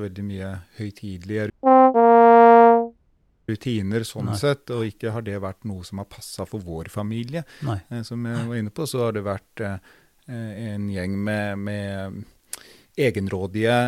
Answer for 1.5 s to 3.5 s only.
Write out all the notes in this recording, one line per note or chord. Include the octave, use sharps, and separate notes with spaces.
C4
A#3